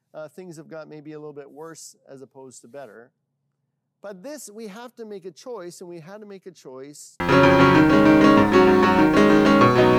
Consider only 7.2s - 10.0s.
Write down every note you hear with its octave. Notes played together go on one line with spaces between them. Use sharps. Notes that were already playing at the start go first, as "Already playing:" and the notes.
Already playing: F2
C#3 F#3 C#4
F2
C#3 F#3 C#4
D#3
G#3 C#4
D#3
G#3 C#4
G#2
F#3 C#4 F#4
G#2
F#3 C#4 F#4
D#3
G#3 C#4
D#3
G#3 C#4
B2
F#3 B3 D#4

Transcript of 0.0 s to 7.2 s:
uh, things have got maybe a little bit worse as opposed to better. But this, we have to make a choice, and we had to make a choice